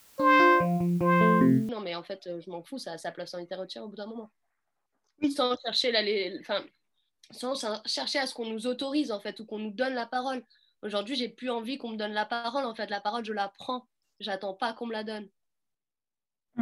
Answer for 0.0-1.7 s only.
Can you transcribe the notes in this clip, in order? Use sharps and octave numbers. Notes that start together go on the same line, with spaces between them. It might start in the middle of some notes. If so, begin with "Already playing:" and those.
D4 C5
F4
F3
F3
F3 C5
A3
C3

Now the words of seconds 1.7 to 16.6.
non, mais en fait, je m'en fous, ça, ça place en littérature au bout d'un moment. Oui. Sans chercher, la, les, sans chercher à ce qu'on nous autorise, en fait, ou qu'on nous donne la parole. Aujourd'hui, j'ai plus envie qu'on me donne la parole. En fait, la parole, je la prends. J'attends pas qu'on me la donne.